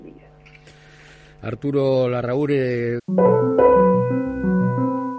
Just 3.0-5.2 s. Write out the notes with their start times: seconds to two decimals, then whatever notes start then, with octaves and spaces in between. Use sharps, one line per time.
3.08 F#3
3.18 B4
3.25 B2 A4
3.42 C4
3.58 C2 B4
3.76 F#3
3.93 B2
4.10 C4
4.27 C2
4.44 F#3
4.61 B2
4.78 C4